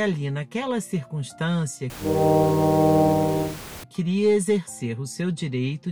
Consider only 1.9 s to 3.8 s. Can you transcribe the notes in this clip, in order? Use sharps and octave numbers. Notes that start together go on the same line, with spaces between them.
G2 D#3